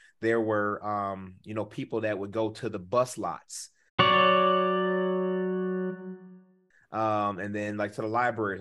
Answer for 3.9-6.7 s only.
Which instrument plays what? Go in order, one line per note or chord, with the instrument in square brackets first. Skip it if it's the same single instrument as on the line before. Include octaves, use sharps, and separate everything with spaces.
[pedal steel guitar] F#3 C#5 D5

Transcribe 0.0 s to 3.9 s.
there were um you know people that would go to the bus lots